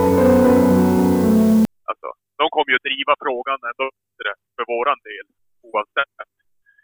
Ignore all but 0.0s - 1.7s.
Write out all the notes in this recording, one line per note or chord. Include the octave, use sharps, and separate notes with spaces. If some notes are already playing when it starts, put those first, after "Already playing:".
Already playing: F#2 F#4 A4 B4
B3 C5
F#2 B4
F#3
F#2
A3
A3